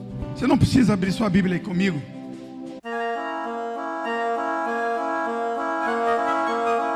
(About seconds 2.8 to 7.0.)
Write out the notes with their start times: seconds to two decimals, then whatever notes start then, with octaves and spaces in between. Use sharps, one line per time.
2.84 A#3 A#5
2.92 G#5
3.00 A#5
3.15 C#4 E4
3.45 A#3
3.75 C#4 E4
4.05 A#3 A#5
4.36 C#4 E4
4.65 A#3 G#5
4.96 C#4 E4
5.26 A#3
5.56 C#4 E4
5.81 G#5
5.86 A#3 F#5
6.06 D#5
6.17 C#4 E4
6.26 E5
6.47 A#3 C#6
6.66 D#6
6.78 C#4 E4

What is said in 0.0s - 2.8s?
Você não precisa abrir sua Bíblia aí comigo.